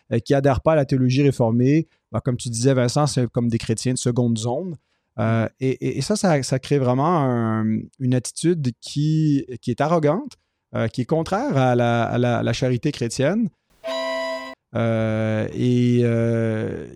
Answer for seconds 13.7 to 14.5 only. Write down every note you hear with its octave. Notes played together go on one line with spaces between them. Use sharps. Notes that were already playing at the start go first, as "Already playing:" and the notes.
C4 E5 B5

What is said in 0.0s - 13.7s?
qui n'adhèrent pas à la théologie réformée, ben, comme tu disais, Vincent, c'est comme des chrétiens de seconde zone. Euh, et, ça, ça, crée vraiment une attitude qui, est arrogante, euh, qui est contraire à la, charité chrétienne.